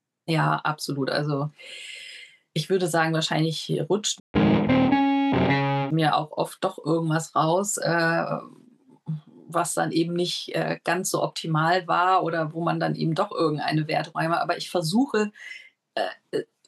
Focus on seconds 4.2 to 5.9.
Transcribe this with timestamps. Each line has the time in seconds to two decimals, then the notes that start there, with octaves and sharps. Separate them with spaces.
4.35 D#1 F2 D#3 G#3
4.67 D#1 C4
4.92 C#4
5.33 F1 F#2 C3
5.49 C#3